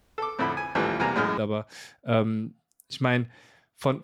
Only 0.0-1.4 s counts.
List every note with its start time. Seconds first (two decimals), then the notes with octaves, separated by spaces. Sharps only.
0.18 A4 D6
0.39 F2 A2 D3 E4 A4 B5
0.57 G#5
0.75 A1 D#2 E3 F3 G3 A3
1.00 E2 C3 G3 A#3 G#5 A#5
1.16 F#2 A2 G#3 D#5 F6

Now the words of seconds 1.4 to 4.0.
aber ähm, ich meine, von,